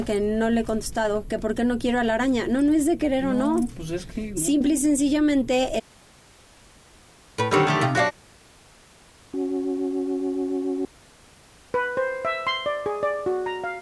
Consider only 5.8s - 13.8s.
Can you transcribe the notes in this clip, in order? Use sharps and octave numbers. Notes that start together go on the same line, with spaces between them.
A2 B4
F#2 D3 D#3 G3 C4 C#5
F3 A3 G4
C3 D#4 F4
F#2 D4 F#4 G4 F5
C#4 F#4
B4
C5
E5
C6
D5
G#4
D5
F#4
A#5
F5